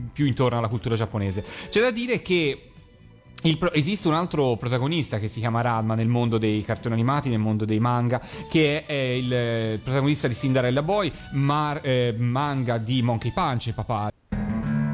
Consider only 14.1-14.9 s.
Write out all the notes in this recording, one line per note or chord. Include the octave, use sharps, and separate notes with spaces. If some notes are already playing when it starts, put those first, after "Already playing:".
D#1 G#3
A2
D3 A3